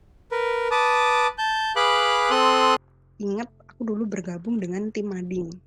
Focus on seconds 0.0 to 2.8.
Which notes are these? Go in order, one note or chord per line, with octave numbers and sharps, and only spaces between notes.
A#4 B4
B4 A5 D6 D#6
A5 G6
G#4 B4 F5 B5 D6 F#6
C4 A4 C6 D#6 F#6